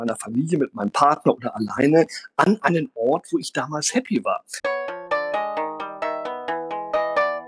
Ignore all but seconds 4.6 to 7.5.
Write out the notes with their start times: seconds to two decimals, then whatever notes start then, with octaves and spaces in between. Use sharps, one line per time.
4.64 B3 C#5
4.88 F3
5.11 D3 D5
5.34 G#3 D#5
5.57 D#3
5.80 G3
6.02 D#3 E5
6.25 B3
6.48 E3
6.71 G#3
6.93 E3 D#5
7.16 B3 D5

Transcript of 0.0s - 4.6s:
meiner Familie, mit meinem Partner oder alleine, an einen Ort, wo ich damals happy war.